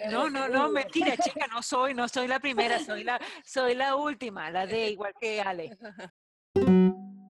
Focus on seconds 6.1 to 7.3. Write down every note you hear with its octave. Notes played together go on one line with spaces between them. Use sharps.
G4
C4
F#3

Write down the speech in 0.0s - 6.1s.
No, no, no, mentira, chica, no soy, no soy la primera, soy la, soy la última, la de igual que Ale.